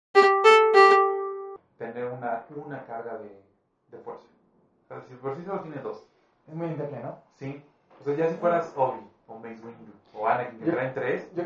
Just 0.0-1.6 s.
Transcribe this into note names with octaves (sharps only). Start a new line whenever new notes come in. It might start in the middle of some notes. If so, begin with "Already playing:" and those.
G4
A4
G4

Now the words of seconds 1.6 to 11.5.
tener una, una carga de, de fuerza. O sea, si por sí solo tiene dos. es muy internet, ¿no? Sí. O sea, ya si fueras Obi, o Mace Windu, o Anakin, que traen tres, Yo